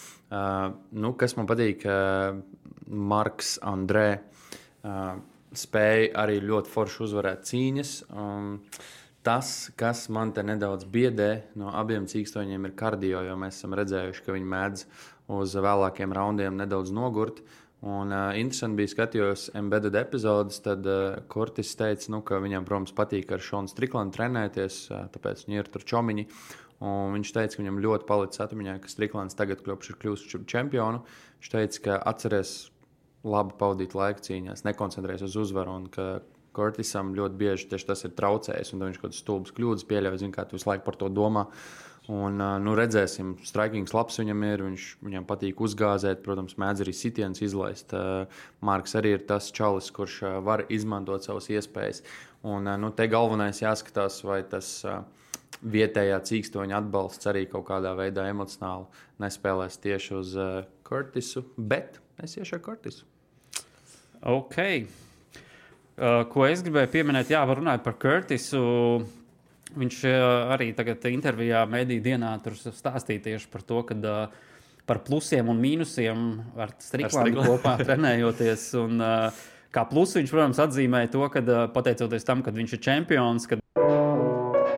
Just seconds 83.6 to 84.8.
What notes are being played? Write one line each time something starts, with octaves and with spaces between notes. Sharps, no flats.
D3 B4 D5
B2
C#5